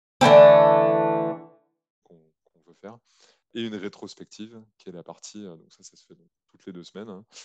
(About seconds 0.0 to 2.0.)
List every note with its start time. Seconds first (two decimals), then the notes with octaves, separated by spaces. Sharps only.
0.21 D3 E3 A3 C4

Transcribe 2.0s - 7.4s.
qu'on veut faire. Et une rétrospective, qui est la partie, donc ça, ça se fait toutes les deux semaines, hein.